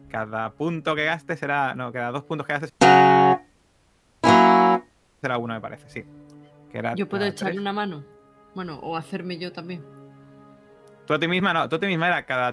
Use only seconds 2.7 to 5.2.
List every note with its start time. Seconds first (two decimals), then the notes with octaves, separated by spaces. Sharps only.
2.81 C#3 F#3 C#4 F#4
4.24 F#3 A#3 C#4 E4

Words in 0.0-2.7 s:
cada punto que gastes será. No, cada dos puntos que gastes